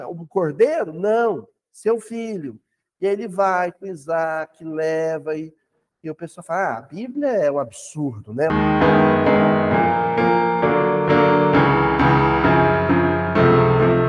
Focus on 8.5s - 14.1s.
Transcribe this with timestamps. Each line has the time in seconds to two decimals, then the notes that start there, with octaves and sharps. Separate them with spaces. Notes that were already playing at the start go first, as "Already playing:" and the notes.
Already playing: D#2 D#3 G#3
8.81 F#2 D#3 G#3 B3
9.26 F#2 D#3 G#3 B3
9.71 A#2 F3 A#3
10.18 A#2 F3 A#3
10.62 D3 F#3 A#3 D4
11.07 D3 F#3 A#3 D4
11.53 C#2 C#3 E3
11.99 C#2 C#3 E3
12.44 F#2 C#3 F3
12.89 F#2 C#3 F3
13.35 C#2 C3 F3 A3
13.80 C3 F3 A3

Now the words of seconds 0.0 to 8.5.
O cordeiro? Não, seu filho. E ele vai com Isaac, leva, e, e o pessoal fala: ah, a Bíblia é um absurdo, né?